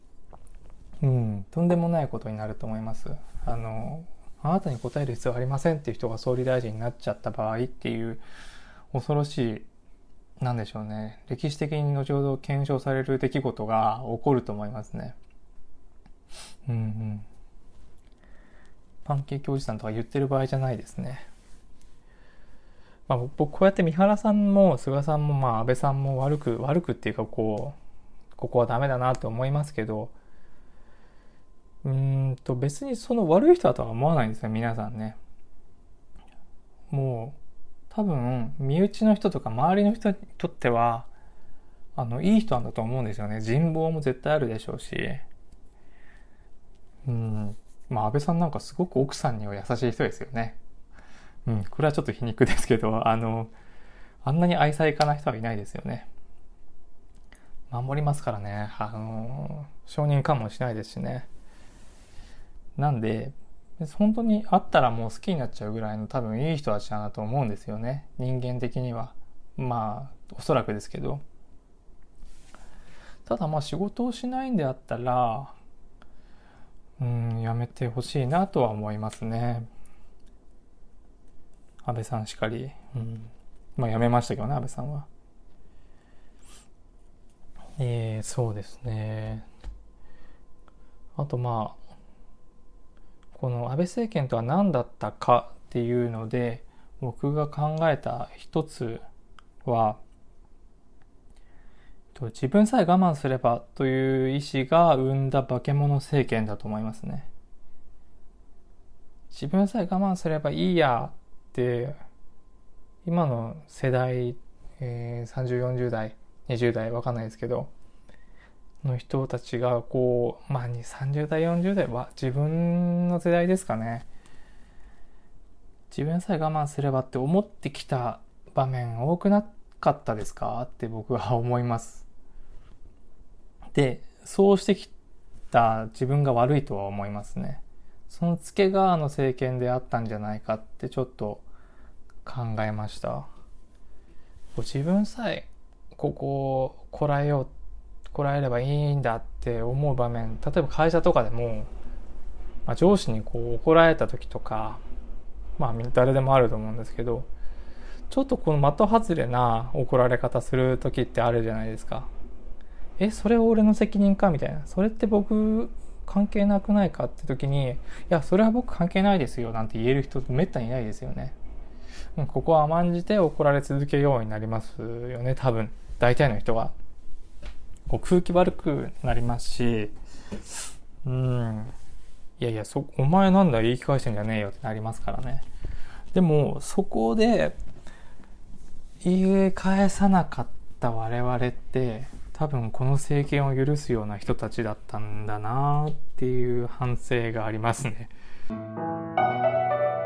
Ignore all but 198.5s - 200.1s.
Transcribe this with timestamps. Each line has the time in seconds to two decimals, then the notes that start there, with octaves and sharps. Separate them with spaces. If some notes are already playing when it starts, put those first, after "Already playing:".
Already playing: A2
198.77 E3
199.17 B2 F#5
199.44 E5
199.70 D5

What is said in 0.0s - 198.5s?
うん、とんでもないことになると思います。あの、あなたに答える必要はありませんっていう人が総理大臣になっちゃった場合っていう恐ろしい、なんでしょうね。歴史的に後ほど検証される出来事が起こると思いますね。うんうん。パンケーキおじさんとか言ってる場合じゃないですね。まあ、僕こうやって三原さんも菅さんもまあ安倍さんも悪く悪くっていうかこうここはダメだなと思いますけどうんと別にその悪い人だとは思わないんですよ皆さんねもう多分、身内の人とか周りの人にとっては、あの、いい人なんだと思うんですよね。人望も絶対あるでしょうし。うん。まあ、安倍さんなんかすごく奥さんには優しい人ですよね。うん。これはちょっと皮肉ですけど、あの、あんなに愛妻家な人はいないですよね。守りますからね。あの、承認喚問しないですしね。なんで、本当に会ったらもう好きになっちゃうぐらいの多分いい人たちだなと思うんですよね。人間的には。まあ、おそらくですけど。ただまあ仕事をしないんであったら、うん、やめてほしいなとは思いますね。安倍さんしかり。うん。まあ辞めましたけどね、安倍さんは。えー、そうですね。あとまあ、この安倍政権とは何だったかっていうので僕が考えた一つは自分さえ我慢すればという意志が生んだ化け物政権だと思いますね。自分さえ我慢すればいいやって今の世代、えー、30、40代、20代、わかんないですけど、の人たちが、こう、まあ、30代、40代は自分の世代ですかね。自分さえ我慢すればって思ってきた場面多くなかったですか？って僕は思います。で、そうしてきた自分が悪いとは思いますね。その付け側の政権であったんじゃないかってちょっと考えました。自分さえここをこらえよう、こらえればいいんだって思う場面、例えば会社とかでも、まあ、上司にこう怒られた時とか、まあ誰でもあると思うんですけど、ちょっとこの的外れな怒られ方する時ってあるじゃないですか。え、それは俺の責任かみたいな。それって僕関係なくないかって時に、いや、それは僕関係ないですよなんて言える人めったにいないですよね。ここは甘んじて怒られ続けようになりますよね、多分。大体の人は。こう空気悪くなりますし、うん。いやいや、そ、お前なんだ言い返してんじゃねえよってなりますからね。でも、そこで、言い返さなかった我々って、多分この政権を許すような人たちだったんだなっていう反省がありますね。